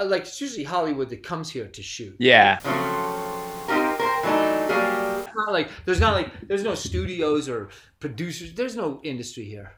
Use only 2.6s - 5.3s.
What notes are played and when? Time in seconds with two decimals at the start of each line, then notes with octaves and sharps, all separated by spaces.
2.64 C#3 F3 F#3 A3 C4
3.68 C4 D#4 F4 G4 A#4
3.99 A#4 C5 G5
4.23 E3 F#3 A3 D4 D#4
4.69 F#3 G3 A#3 G4 G#4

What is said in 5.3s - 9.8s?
It's not like there's not like there's no studios or producers. There's no industry here.